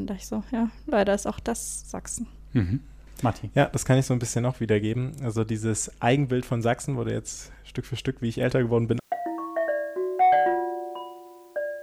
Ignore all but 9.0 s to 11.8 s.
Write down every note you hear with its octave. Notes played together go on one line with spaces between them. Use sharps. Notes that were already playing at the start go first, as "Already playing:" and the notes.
F5
E4
C#6
E5
D5
F#4
F#5
D5
F4
B5
D5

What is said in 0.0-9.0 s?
Und da ich so, ja, leider ist auch das Sachsen. Mhm. Martin. Ja, das kann ich so ein bisschen auch wiedergeben. Also dieses Eigenbild von Sachsen wurde jetzt Stück für Stück, wie ich älter geworden bin,